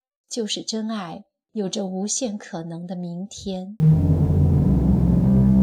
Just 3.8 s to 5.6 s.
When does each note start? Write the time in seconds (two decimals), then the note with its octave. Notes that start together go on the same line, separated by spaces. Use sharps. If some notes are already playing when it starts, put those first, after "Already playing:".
Already playing: D#3
3.90 F1
4.07 D3
4.23 F1
4.40 D3
4.57 C2 F3
4.66 G3
4.73 C3 F3
4.84 G3
4.89 C2 F3
5.06 C3
5.23 C2 G3
5.39 C3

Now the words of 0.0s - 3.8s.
就是真爱，有着无限可能的明天。